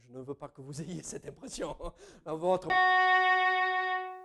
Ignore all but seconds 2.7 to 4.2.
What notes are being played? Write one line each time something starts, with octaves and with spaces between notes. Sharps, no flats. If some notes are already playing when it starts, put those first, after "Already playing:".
Already playing: F#4